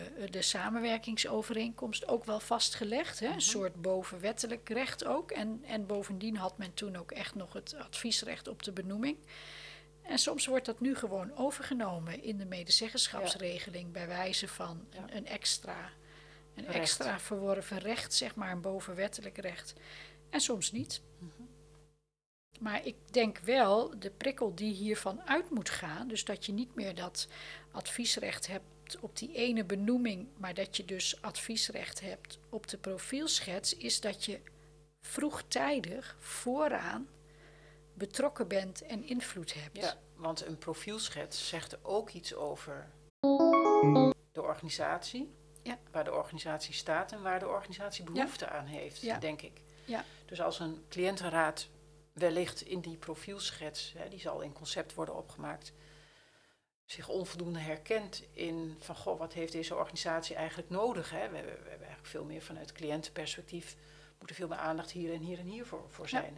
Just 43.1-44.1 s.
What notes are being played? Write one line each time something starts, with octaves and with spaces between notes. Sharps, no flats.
C#4
E4
C#6
G#4
D3
C4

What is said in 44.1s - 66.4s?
de organisatie, Ja. waar de organisatie staat en waar de organisatie behoefte aan heeft, Ja. denk ik. Ja. Dus als een cliëntenraad wellicht in die profielschets, hè, die zal in concept worden opgemaakt, zich onvoldoende herkent in van goh, wat heeft deze organisatie eigenlijk nodig? Hè? We, hebben, we hebben eigenlijk veel meer vanuit cliëntenperspectief moeten veel meer aandacht hier en hier en hier voor, voor zijn.